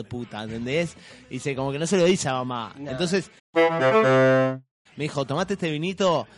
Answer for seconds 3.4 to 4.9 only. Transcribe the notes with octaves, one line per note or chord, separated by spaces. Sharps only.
E3
E3
C3
A3
C3